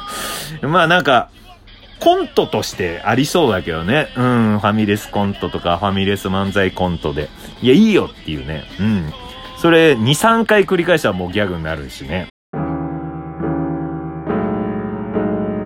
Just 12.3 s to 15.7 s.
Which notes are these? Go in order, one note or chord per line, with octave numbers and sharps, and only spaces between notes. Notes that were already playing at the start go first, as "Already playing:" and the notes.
D#2 C#3 E3
D#2 C#3 E3
B1 A2 G#3 D#4
B1 A2 G#3 D#4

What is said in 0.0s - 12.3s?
まあなんか、コントとしてありそうだけどね。うん、ファミレスコントとかファミレス漫才コントで。いや、いいよっていうね。うん。それ、2、3回繰り返したらもうギャグになるしね。